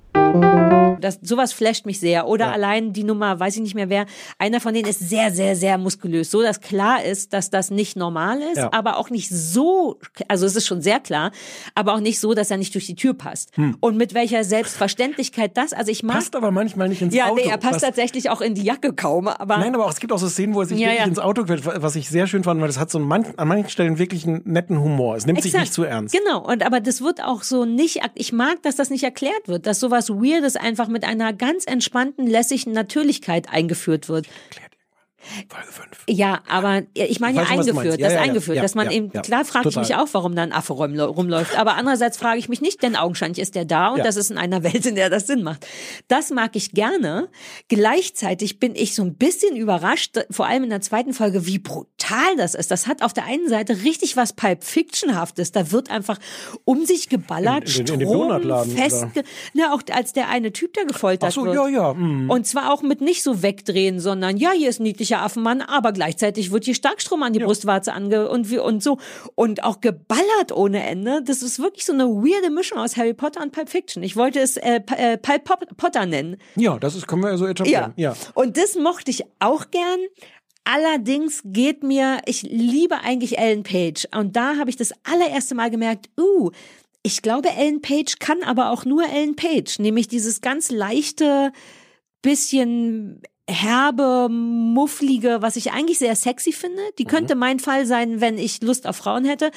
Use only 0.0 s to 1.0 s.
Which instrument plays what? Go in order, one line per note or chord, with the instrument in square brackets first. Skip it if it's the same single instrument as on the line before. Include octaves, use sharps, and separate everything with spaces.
[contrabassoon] D#3 [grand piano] G4
[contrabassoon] F3
[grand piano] G4
[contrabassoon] F3
[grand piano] E4
[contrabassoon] F#3 [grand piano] F4